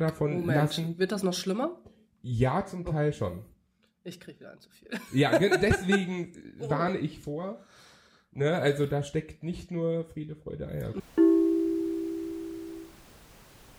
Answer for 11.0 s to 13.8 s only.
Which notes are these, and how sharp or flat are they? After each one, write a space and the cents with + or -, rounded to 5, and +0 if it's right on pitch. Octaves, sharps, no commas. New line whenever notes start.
E4 +0 G4 -5